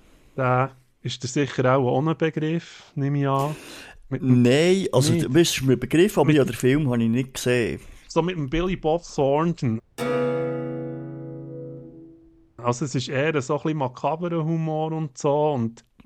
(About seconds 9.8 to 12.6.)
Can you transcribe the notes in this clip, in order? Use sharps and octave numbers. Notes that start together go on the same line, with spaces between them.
C#3 E3 B3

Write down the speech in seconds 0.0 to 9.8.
Der ist das sicher auch ohne Begriff, nehme ich an. Nein, also du bist mir Begriff, aber ja, den Film habe ich nicht gesehen. So mit dem Billy Bob Thornton.